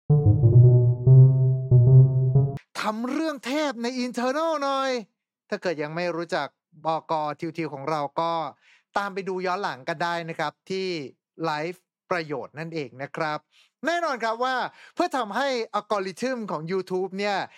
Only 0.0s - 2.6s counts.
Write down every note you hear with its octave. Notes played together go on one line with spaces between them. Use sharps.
D3
G#2
A#2
B2
B2
C3
B2
C3
C#3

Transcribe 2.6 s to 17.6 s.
ทำเรื่องเทพใน Internal หน่อย ถ้าเกิดยังไม่รู้จักบอกทิวทิวของเราก็ตามไปดูย้อนหลังกันได้นะครับที่ไร้ประโยชน์นั่นเองนะครับแน่นอนครับว่า เพื่อทำให้อัลกอริทึมของ YouTube เนี่ย